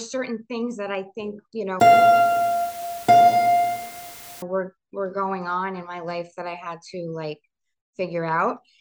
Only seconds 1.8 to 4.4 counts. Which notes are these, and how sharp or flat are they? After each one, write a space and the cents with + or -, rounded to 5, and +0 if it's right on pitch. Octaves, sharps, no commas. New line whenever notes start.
F5 -15
F5 +5